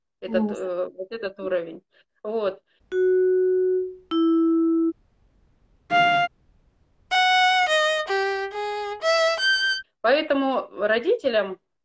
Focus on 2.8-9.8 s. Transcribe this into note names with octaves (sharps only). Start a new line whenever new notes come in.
F#4
E4
F5
F#5
D#5
G4
G#4
E5
G6